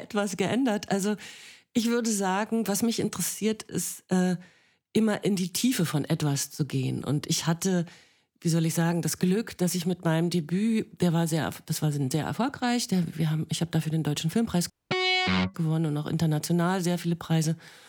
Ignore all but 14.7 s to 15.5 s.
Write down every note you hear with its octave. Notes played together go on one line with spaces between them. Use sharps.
F#4
F#2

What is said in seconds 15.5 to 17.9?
gewonnen und auch international sehr viele Preise.